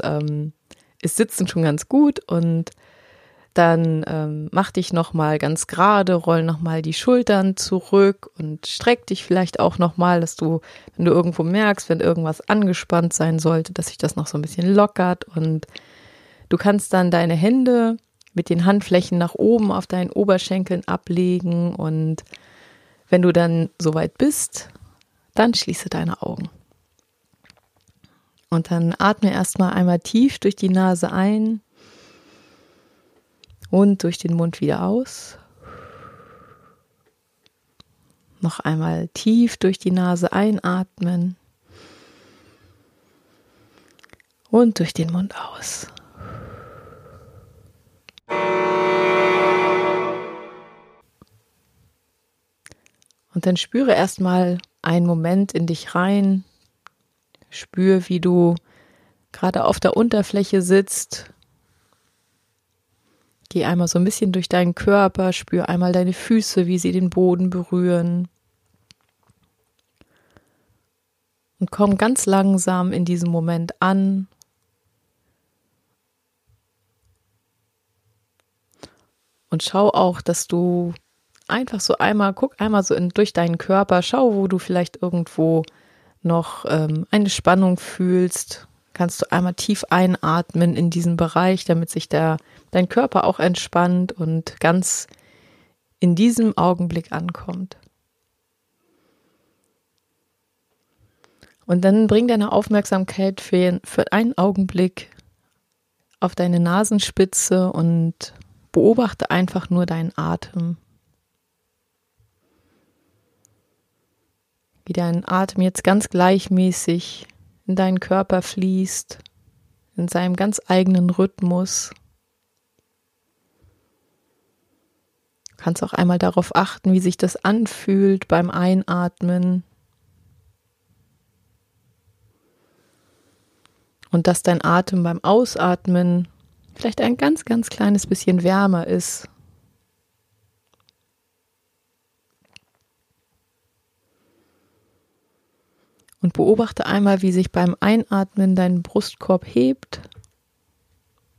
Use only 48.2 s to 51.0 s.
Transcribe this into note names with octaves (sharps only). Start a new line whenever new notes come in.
A#2 E3 F#3 A3 D5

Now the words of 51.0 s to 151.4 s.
Und dann spüre erstmal einen Moment in dich rein. Spür, wie du gerade auf der Unterfläche sitzt Geh einmal so ein bisschen durch deinen Körper, spür einmal deine Füße, wie sie den Boden berühren. Und komm ganz langsam in diesem Moment an. Und schau auch, dass du einfach so einmal, guck einmal so in, durch deinen Körper, schau, wo du vielleicht irgendwo noch ähm, eine Spannung fühlst, kannst du einmal tief einatmen in diesen Bereich, damit sich der, dein Körper auch entspannt und ganz in diesem Augenblick ankommt. Und dann bring deine Aufmerksamkeit für, für einen Augenblick auf deine Nasenspitze und beobachte einfach nur deinen Atem. Wie dein Atem jetzt ganz gleichmäßig in deinen Körper fließt, in seinem ganz eigenen Rhythmus. Du kannst auch einmal darauf achten, wie sich das anfühlt beim Einatmen. Und dass dein Atem beim Ausatmen vielleicht ein ganz, ganz kleines bisschen wärmer ist. Und beobachte einmal, wie sich beim Einatmen dein Brustkorb hebt